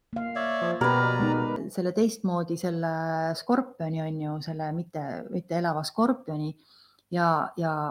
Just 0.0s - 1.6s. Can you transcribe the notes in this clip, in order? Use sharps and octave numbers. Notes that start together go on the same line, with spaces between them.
A#3 F5
C#5 D5 E5
F3
B2 G4 A#4 B4 D5 A#5
G#3 B3 D#4